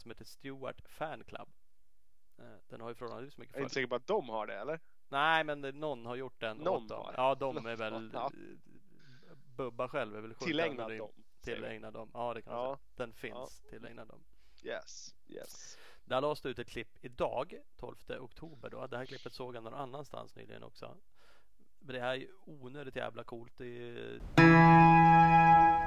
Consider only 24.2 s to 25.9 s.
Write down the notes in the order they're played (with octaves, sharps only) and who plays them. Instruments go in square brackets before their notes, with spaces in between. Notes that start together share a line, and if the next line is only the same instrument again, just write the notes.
[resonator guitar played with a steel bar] E3 [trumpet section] E4 G#5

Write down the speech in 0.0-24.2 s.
som heter Stewart Fan Club. Eh, Den har ju förhållandevis mycket Jag är inte följare. säker på att de har det eller? Nej, men någon har gjort den Någon åt dem. har. Ja, de är väl... Ja. Bubba själv är väl Tillägnad dem. Tillägnad dem. Ja, det kan man Ja. säga. Den finns tillägnad dem. Yes, yes. Där lades det ut ett klipp idag, 12 oktober. Då. Det här klippet såg jag någon annanstans nyligen också. Men det här är ju onödigt jävla coolt. Det är